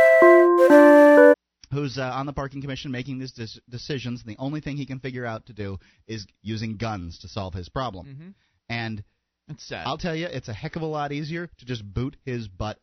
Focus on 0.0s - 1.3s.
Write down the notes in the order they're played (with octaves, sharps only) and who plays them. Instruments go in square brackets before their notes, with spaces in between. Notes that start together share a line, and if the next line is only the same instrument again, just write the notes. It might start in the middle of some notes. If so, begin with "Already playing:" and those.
Already playing: [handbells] C5 [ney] E5
[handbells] F4
[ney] C5
[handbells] D4 [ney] D5
[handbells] B4